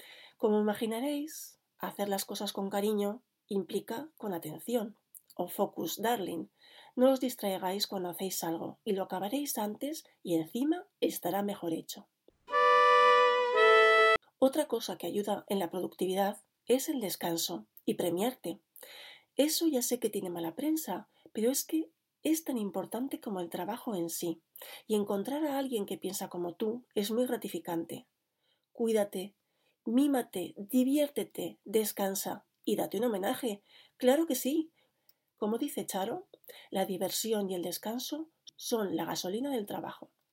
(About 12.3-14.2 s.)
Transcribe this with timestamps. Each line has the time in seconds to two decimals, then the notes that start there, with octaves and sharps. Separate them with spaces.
12.53 B4 D5
13.56 A4 E5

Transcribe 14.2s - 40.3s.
Otra cosa que ayuda en la productividad es el descanso y premiarte. Eso ya sé que tiene mala prensa, pero es que es tan importante como el trabajo en sí, y encontrar a alguien que piensa como tú es muy gratificante. Cuídate, mímate, diviértete, descansa y date un homenaje. Claro que sí. Como dice Charo, la diversión y el descanso son la gasolina del trabajo.